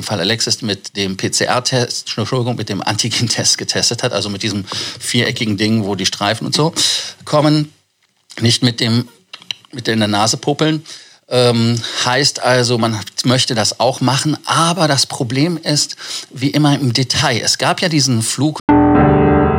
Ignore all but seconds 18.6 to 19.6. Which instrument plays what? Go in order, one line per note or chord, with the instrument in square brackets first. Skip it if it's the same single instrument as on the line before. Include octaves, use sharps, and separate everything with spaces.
[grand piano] E1 [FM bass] D4
[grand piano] D2 D3 G3
E1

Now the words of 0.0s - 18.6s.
Fall Alexis mit dem PCR-Test, Entschuldigung, mit dem Antigen-Test getestet hat, also mit diesem viereckigen Ding, wo die Streifen und so kommen, nicht mit dem mit der in der Nase puppeln. Ähm, heißt also, man möchte das auch machen, aber das Problem ist, wie immer im Detail. Es gab ja diesen Flug,